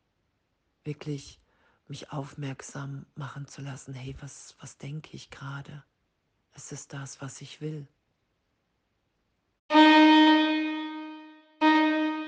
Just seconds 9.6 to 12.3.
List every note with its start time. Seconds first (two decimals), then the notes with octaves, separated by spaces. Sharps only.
9.72 D#4
11.62 D#4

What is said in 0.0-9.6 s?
Wirklich mich aufmerksam machen zu lassen, hey, was, was denke ich gerade? Ist es das, was ich will?